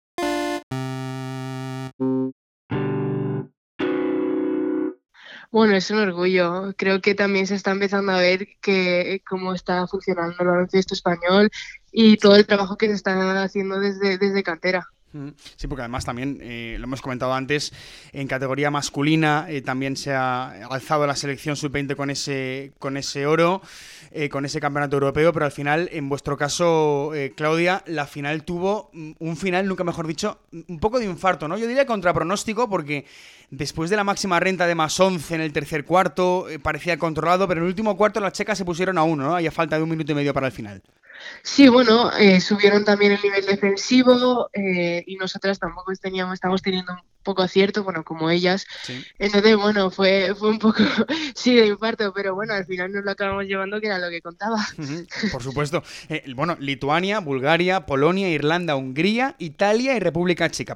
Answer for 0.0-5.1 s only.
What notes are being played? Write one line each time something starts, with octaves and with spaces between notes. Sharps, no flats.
D4 F4
C3
C3
B2 D3 G3
C#4 D#4 F4 F#4 B4 C5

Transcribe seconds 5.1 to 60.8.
Bueno, es un orgullo. Creo que también se está empezando a ver que cómo está funcionando el baloncesto español y todo el trabajo que se está haciendo desde, desde cantera. Sí, porque además también, eh, lo hemos comentado antes, en categoría masculina eh, también se ha alzado la selección sub-20 con ese, con ese oro, eh, con ese campeonato europeo, pero al final, en vuestro caso, Claudia, la final tuvo un final, nunca mejor dicho, un poco de infarto, ¿no? Yo diría contra pronóstico porque después de la máxima renta de más 11 en el tercer cuarto, parecía controlado, pero en el último cuarto las checas se pusieron a uno, ¿no? Había falta de un minuto y medio para el final. Sí, bueno, eh, subieron también el nivel defensivo eh, y nosotras tampoco teníamos, estamos teniendo poco acierto, bueno, como ellas. Entonces, bueno, fue, fue un poco, sí, de infarto, pero bueno, al final nos lo acabamos llevando, que era lo que contaba. Por supuesto. Eh, bueno, Lituania, Bulgaria, Polonia, Irlanda, Hungría, Italia y República Checa.